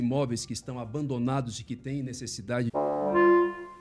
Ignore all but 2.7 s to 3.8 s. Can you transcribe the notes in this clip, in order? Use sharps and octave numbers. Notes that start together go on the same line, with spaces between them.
D2
G3
F4